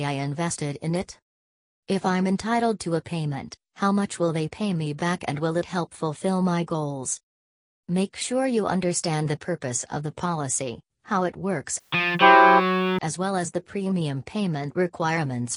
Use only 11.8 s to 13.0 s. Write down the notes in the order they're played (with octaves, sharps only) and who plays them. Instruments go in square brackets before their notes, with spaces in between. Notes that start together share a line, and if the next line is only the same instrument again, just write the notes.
[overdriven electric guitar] F3
[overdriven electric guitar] F#3 [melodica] E4 G4 C5